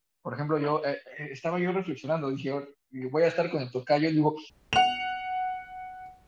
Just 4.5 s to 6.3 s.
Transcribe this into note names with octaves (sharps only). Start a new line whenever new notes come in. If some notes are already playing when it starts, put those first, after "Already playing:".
F#5 F7